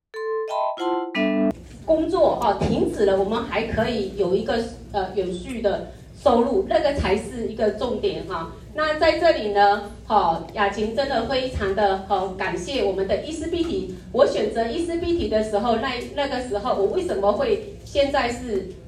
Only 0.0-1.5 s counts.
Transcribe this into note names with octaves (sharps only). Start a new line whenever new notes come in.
A4 C6
D#5 E5 G5 A5 B5 C6
E4 F4 C5 F#5 A5 C6
G3 B3 D4 A4 E5